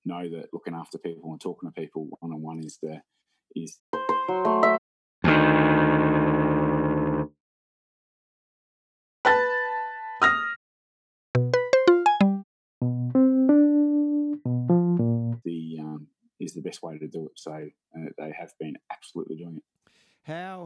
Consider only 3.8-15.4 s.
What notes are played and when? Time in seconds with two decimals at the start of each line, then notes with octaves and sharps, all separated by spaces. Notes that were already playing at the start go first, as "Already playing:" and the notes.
3.93 C5
4.09 C5
4.28 F#3
4.45 A3
4.63 E5
5.24 D2 D#3
9.25 B4 A5 A6
10.22 D#6 F6 A#6
11.35 B2
11.54 B4
11.73 C5
11.88 F4
12.06 G#5
12.21 G3
12.82 B2
13.15 C4
13.49 D4
14.45 B2
14.70 F3
14.99 A#2